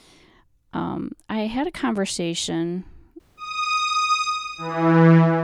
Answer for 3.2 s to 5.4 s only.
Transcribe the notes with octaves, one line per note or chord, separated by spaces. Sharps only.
D#6
E3